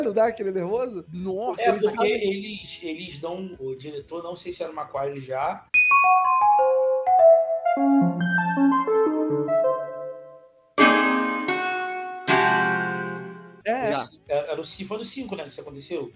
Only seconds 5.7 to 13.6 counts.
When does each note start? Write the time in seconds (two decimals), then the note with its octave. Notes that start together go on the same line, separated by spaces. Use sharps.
5.74 D#7
5.91 C#6
6.04 F#5
6.25 C6
6.41 G#5
6.59 C5
7.07 F#5
7.19 E5
7.65 F5
7.77 C#4
8.01 F3
8.21 G6
8.38 A5
8.57 C#4
8.72 C6
8.87 A4
9.06 D#4
9.30 D3
9.48 E5
9.64 C5
10.78 A#3 C4 D#4 G#4 D5
11.48 F#4
12.27 C3 F3 G#3 F#4 G4